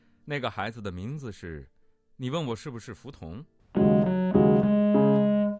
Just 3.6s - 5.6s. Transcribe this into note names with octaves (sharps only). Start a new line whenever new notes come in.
D#2 C#3 F#3 G#3
F#3
D#2 C#3 F#3 G#3
G#3
C#3